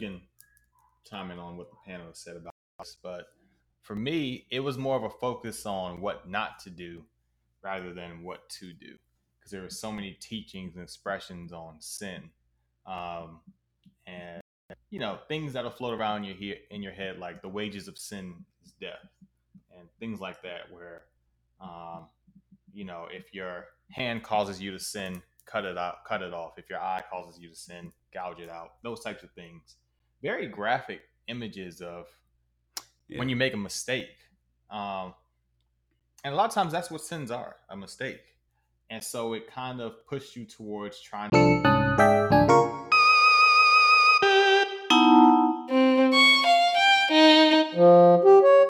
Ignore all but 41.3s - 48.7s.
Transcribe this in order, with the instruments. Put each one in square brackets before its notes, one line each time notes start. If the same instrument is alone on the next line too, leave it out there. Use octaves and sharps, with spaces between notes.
[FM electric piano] C2 F3 D4 A4 E6 C#7
C2 G#2 C#4 A5 D#6 F#6
G#2 G#4 D5 E5 G5 B6
A1 D2 F3 D4 G#5
C#3 F4 A#4 C#6
[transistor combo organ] D#6
G4
[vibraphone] B3 D#4 E4 F#5 A5 A#5
[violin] C4
C#6
F5
G5
D#4
[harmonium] F3
G4
C#5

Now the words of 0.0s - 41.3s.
can in on what the panel said about this, but for me, it was more of a focus on what not to do rather than what to do, because there were so many teachings and expressions on sin, um, and you know things that'll float around your he- in your head, like the wages of sin is death, and things like that, where um, you know if your hand causes you to sin, cut it out, cut it off. If your eye causes you to sin, gouge it out. Those types of things. Very graphic images of Yeah. when you make a mistake. Um, and a lot of times that's what sins are a mistake. And so it kind of pushed you towards trying